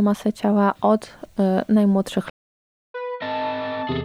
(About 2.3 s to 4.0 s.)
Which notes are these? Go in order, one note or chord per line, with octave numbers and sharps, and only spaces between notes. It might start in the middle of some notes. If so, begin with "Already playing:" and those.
B4
C4 A#4 D#5 A5
E2 C3 G#4 A4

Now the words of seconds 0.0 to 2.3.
masę ciała od yy, najmłodszych